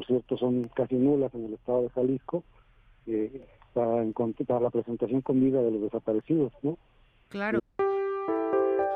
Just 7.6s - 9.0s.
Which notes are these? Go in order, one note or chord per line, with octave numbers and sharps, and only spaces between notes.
G4
E4 A4
G4 C5
D5 G5